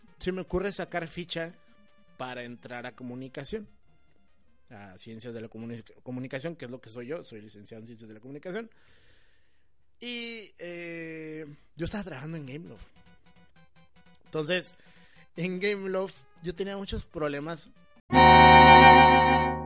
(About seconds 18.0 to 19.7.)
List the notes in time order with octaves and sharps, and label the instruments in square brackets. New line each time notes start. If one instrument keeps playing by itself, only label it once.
[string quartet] D#2 C4 F#4 F#5 G5 A#5